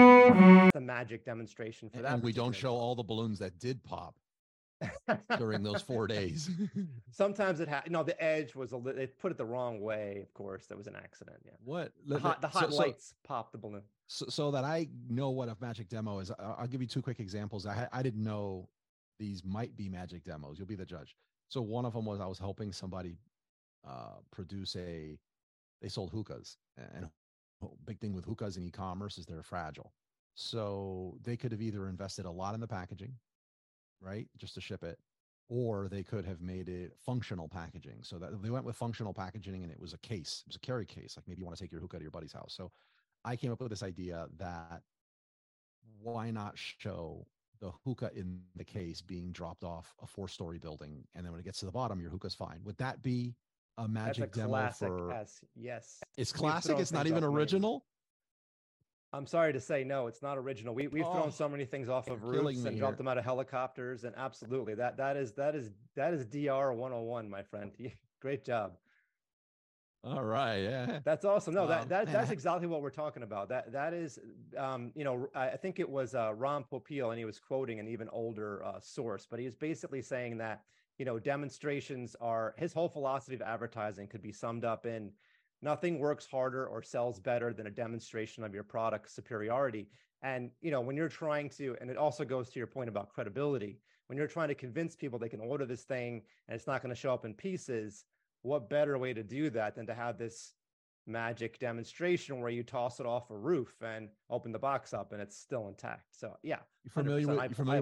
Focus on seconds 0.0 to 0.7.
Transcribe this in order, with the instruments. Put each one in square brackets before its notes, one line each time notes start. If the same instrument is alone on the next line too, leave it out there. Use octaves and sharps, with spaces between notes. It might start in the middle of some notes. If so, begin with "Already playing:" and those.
Already playing: [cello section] B3
F#3